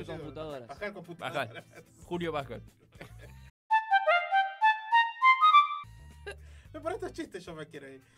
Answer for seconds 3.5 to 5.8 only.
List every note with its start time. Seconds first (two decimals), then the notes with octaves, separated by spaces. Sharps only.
3.71 A5
3.91 G5
4.06 D#5
4.11 F5
4.31 G5
4.62 A5
4.92 A#5
5.22 C6
5.41 D#6
5.53 D6